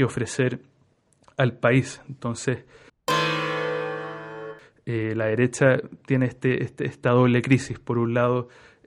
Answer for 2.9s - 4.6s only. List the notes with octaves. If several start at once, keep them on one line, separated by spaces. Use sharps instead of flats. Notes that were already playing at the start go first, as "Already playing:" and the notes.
A2 D#3 A3 B4 C5 D5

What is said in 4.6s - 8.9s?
la derecha tiene este, este, esta doble crisis. Por un lado,